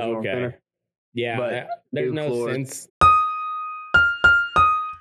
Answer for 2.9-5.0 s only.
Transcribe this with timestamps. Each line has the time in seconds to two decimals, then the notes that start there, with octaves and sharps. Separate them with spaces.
3.01 D#6
3.94 F6
4.24 F6
4.56 D#6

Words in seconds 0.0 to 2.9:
Okay. Yeah, But there's no Nuflor- sense.